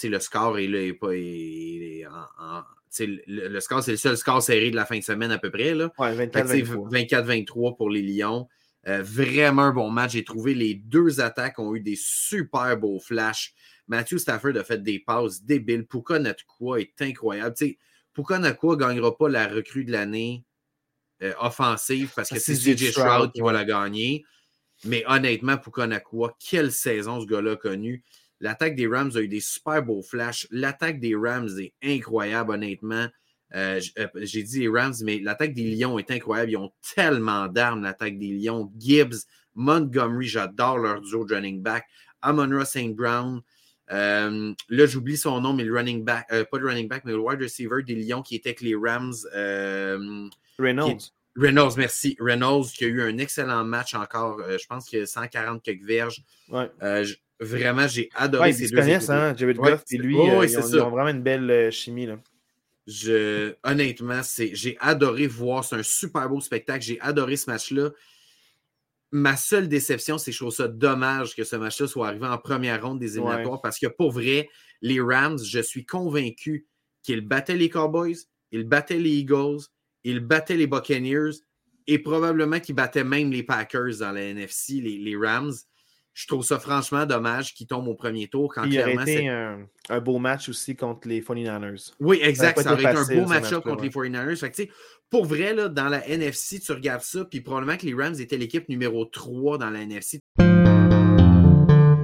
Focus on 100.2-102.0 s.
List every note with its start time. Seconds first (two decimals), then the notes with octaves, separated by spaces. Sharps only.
100.38 G#2 F3
100.65 G#2
100.91 G#2
101.18 F2
101.44 D3
101.69 D3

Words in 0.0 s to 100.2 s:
Le score est là, pas. le, score, c'est le seul score serré de la fin de semaine à peu près. Là. 24-23 pour les Lions. Euh, vraiment un bon match. J'ai trouvé les deux attaques ont eu des super beaux flashs. Matthew Stafford a fait des passes débiles. Puka Nakua est incroyable. T'sais, Puka Nakua ne gagnera pas la recrue de l'année euh, offensive parce que c'est CJ Stroud qui va la gagner. Mais honnêtement, Puka Nakua, quelle saison ce gars-là a connu. L'attaque des Rams a eu des super beaux flashs. L'attaque des Rams est incroyable, honnêtement. Euh, euh, j'ai dit les Rams, mais l'attaque des Lions est incroyable. Ils ont tellement d'armes, l'attaque des Lions. Gibbs, Montgomery, j'adore leur duo de running back. Amon St. Brown. Euh, là, j'oublie son nom, mais le running back, pas le running back, mais le wide receiver des Lions qui était avec les Rams. Reynolds. Reynolds, merci. Reynolds qui a eu un excellent match encore. je pense qu'il a 140 quelques verges. Ouais. Vraiment, j'ai adoré ouais, ces deux hein, Jared Goff et lui, euh, ils, ont, vraiment une belle euh, chimie. Là. Je, honnêtement, j'ai adoré voir. C'est un super beau spectacle. J'ai adoré ce match-là. Ma seule déception, c'est que je trouve ça dommage que ce match-là soit arrivé en première ronde des éliminatoires parce que pour vrai, les Rams, je suis convaincu qu'ils battaient les Cowboys, ils battaient les Eagles, ils battaient les Buccaneers et probablement qu'ils battaient même les Packers dans la NFC, les, les Rams je trouve ça franchement dommage qu'il tombe au premier tour. Quand il aurait été un, beau match aussi contre les 49ers. Oui, exact. Ça, aurait été un beau match-up contre les 49ers. pour vrai, là, dans la NFC, tu regardes ça, puis probablement que les Rams étaient l'équipe numéro 3 dans la NFC.